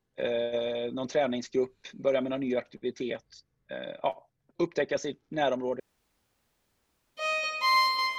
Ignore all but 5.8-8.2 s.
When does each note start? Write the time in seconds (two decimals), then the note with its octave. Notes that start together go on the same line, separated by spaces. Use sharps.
7.19 D#5
7.62 C6